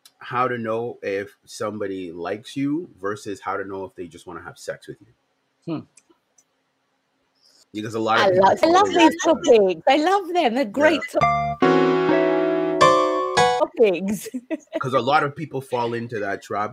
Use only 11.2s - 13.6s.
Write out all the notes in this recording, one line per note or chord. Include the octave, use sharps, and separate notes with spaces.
D2 F5 D6
E3 C4 C#4 F#4 A#4
D#4 C#5 E5
C5 D5 C#6 D6
B4 F#5 G#5